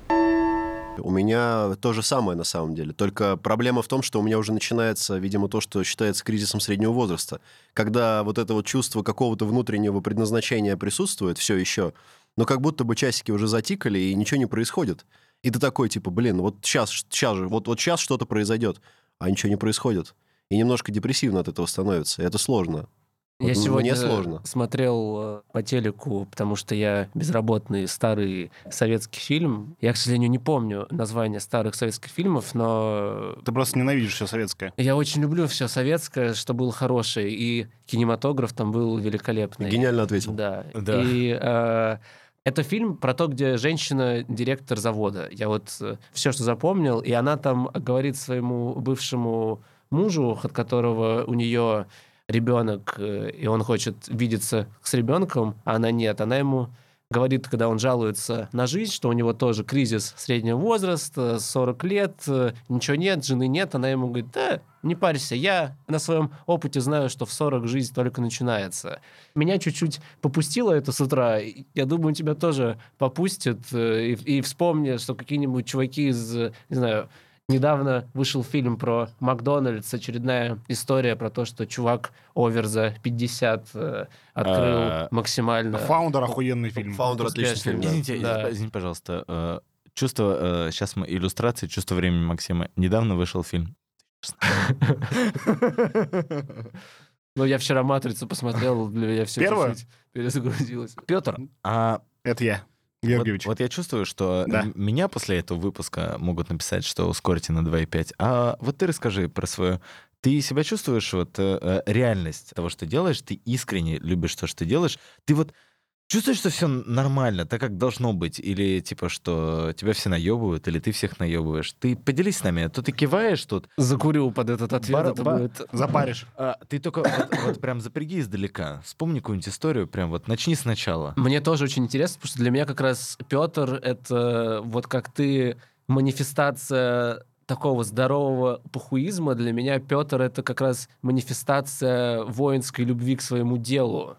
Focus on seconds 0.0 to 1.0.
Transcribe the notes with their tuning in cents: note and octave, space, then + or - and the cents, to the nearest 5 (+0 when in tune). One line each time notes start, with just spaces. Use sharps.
E4 +0 C#5 +25 A5 +25